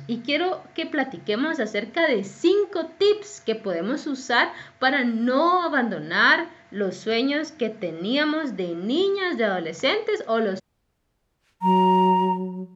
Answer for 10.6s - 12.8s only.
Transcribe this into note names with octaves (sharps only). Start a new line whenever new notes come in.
F#3 A#5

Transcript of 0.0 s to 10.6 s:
Y quiero que platiquemos acerca de cinco tips que podemos usar para no abandonar los sueños que teníamos de niñas, de adolescentes o los